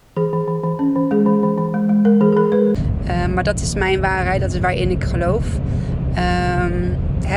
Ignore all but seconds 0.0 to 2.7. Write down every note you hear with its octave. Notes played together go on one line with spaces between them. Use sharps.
E3 G#4
E3
E3
E3
C#4
E3
G#3 G#4
E3
E3
E3
G#3
G#3
G#3 A#4
E3 G#4
G#4
E3 A#4
G#3 B4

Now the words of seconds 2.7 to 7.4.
Uh, maar dat is mijn waarheid, dat is waarin ik geloof. Um,